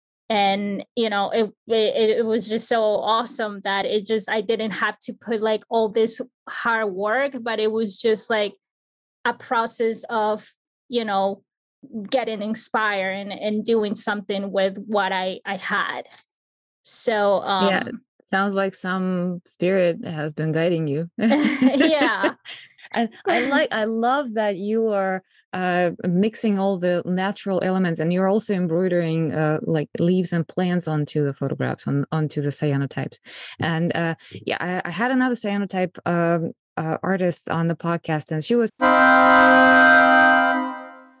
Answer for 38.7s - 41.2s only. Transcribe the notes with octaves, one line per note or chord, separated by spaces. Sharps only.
C4 D#4 C5 F5 G5 B5